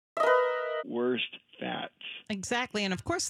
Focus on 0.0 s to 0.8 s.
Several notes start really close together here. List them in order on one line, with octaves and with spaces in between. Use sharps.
E5 D#5 A#4 B4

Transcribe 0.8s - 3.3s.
worst fats. Exactly. And of course,